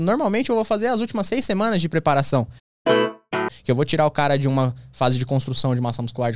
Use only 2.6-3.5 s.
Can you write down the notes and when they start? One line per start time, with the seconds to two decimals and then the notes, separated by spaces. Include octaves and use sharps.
2.86 B2 A3 E4 B4
3.33 A2 F#3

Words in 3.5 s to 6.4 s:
Que eu vou tirar o cara de uma fase de construção de massa muscular, de